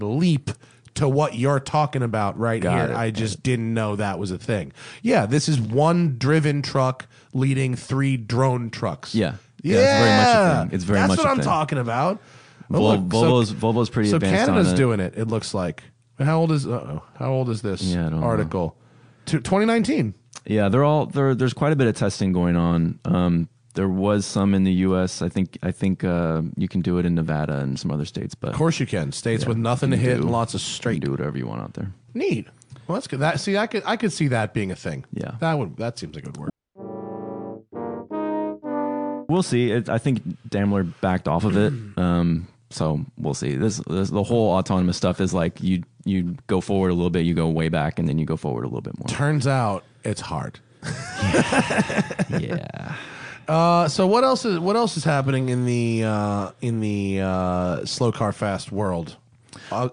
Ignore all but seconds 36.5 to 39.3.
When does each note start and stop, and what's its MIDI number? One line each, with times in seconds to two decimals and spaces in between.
36.78 37.53 42
36.78 37.53 45
36.78 37.53 49
36.78 37.53 55
37.72 37.99 40
37.72 37.99 43
37.72 37.99 46
37.72 37.99 50
37.72 37.99 58
38.11 38.51 37
38.11 38.51 56
38.11 38.51 63
38.63 39.19 48
38.63 39.19 59
38.63 39.19 62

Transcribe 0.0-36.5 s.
leap to what you're talking about right Got here. it. I just didn't know that was a thing. Yeah, this is one driven truck leading three drone trucks. Yeah. Yeah, it's very much a thing. It's very That's much what a I'm thing. talking about. Oh, Vol- look, Volvo's Volvo's pretty so advanced Canada's doing it. It looks like. How old is? Uh-oh. How old is this Yeah, don't know. Article? To 2019. Yeah, they're all there. There's quite a bit of testing going on. Um, there was some in the U.S. I think I think uh, you can do it in Nevada and some other states, but Of course you can. States Yeah, with nothing to hit do. and lots of you straight. can do whatever you want out there. Neat. Well, that's good. That see, I could I could see that being a thing. Yeah. that would that seems like it would work.